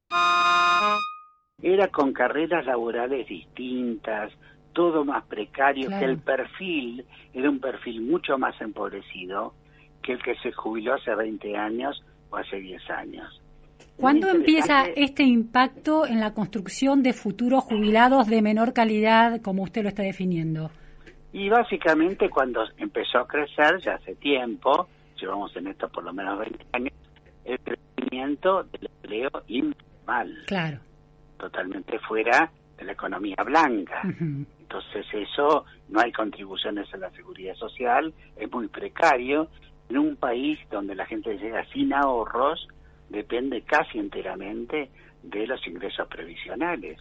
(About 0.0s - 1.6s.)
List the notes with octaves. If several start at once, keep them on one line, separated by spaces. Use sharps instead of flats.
F4 D#6
F4
G#3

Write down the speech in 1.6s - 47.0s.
Era con carreras laborales distintas, todo más precario, que el perfil era un perfil mucho más empobrecido que el que se jubiló hace 20 años o hace 10 años. ¿Cuándo empieza este impacto en la construcción de futuros jubilados de menor calidad, como usted lo está definiendo? Y básicamente cuando empezó a crecer, ya hace tiempo, llevamos en esto por lo menos 20 años, el crecimiento del empleo informal. Claro. Totalmente fuera de la economía blanca. Entonces eso, no hay contribuciones a la seguridad social, es muy precario. En un país donde la gente llega sin ahorros, depende casi enteramente de los ingresos previsionales.